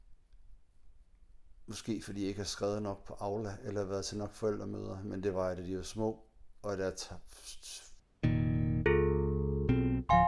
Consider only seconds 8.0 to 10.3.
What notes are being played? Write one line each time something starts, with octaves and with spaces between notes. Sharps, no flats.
F1 A#2 D#3
C#2 F4 G#4 A4
B1 B2 C4
D1 F3 F5 G#5 C6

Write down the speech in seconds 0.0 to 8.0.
Måske fordi jeg ikke har skrevet nok på Aula, eller været til nok forældremøder, men det var, at de var små, og der tabt.